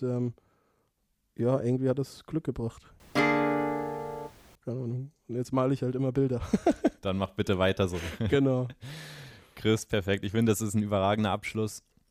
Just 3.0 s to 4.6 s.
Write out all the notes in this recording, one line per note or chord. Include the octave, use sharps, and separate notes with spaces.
D3 A#3 D4 G#4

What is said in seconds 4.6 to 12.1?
Keine Ahnung. Und jetzt male ich halt immer Bilder. Dann mach bitte weiter so. genau. Chris, perfekt. Ich finde, das ist ein überragender Abschluss.